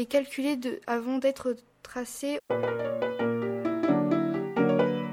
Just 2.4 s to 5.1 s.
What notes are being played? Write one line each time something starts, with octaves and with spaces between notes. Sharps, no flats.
A#2 A#3 B4
B4
A#4
D5
C#5
B4
A#2 A#3 A#4
G4
E4
E4
D3 F#3 A#3 D4
E4
G4
D3 F#3 A#3 A#4
C#5
B4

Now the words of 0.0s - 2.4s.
calculée avant d'être tracée